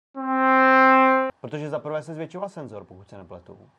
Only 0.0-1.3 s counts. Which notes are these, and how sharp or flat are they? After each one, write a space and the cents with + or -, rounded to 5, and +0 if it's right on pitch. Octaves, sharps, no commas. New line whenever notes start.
C4 +5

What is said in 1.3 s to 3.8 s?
Protože za prvé se zvětšoval senzor, pokud se nepletu.